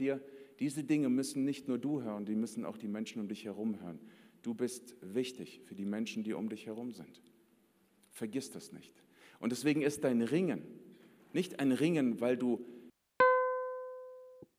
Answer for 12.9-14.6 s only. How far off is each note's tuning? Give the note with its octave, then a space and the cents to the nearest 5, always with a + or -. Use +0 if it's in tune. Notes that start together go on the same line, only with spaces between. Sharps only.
C5 -45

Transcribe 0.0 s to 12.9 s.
dir, diese Dinge müssen nicht nur du hören, die müssen auch die Menschen um dich herum hören. Du bist wichtig für die Menschen, die um dich herum sind. Vergiss das nicht. Und deswegen ist dein Ringen nicht ein Ringen, weil du